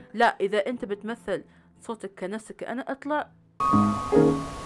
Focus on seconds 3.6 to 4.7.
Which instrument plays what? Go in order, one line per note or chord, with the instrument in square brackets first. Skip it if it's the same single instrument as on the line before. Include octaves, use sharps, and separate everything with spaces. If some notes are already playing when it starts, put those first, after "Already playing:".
Already playing: [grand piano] C#6 D#6
[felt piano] G#2
D#3 A#3 C#4 G#4